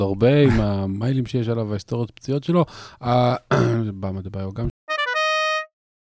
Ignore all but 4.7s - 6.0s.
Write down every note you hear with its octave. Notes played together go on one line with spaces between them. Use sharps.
D#5
D5
B4
D#5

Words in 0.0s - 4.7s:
הרבה עם המיילים שיש עליו וההיסטוריות הפציעות שלו. באמה דה ביו גם